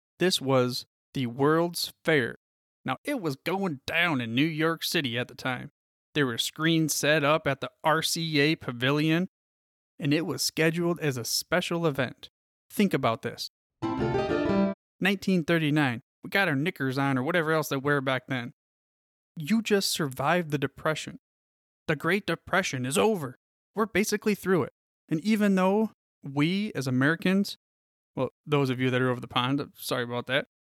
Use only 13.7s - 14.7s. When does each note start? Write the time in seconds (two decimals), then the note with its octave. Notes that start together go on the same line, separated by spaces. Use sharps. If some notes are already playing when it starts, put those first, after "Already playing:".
13.82 C4 E4 A5
13.97 D2 C3 F4 A4
14.14 G4 D#5
14.29 D4 F4 A4 D#5
14.45 G3 E4